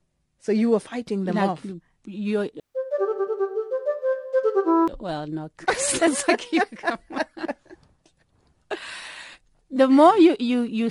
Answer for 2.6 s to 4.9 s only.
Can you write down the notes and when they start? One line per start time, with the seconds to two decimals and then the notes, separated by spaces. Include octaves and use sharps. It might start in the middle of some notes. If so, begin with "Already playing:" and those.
2.75 C5
2.91 D5
2.99 G4
3.07 A4
3.18 G4
3.28 A4
3.39 G4
3.55 A4
3.71 C5
3.86 D5
4.02 C5
4.33 C5
4.44 A4
4.55 G4
4.65 E4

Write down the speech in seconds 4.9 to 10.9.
well no that's like you the more you, you you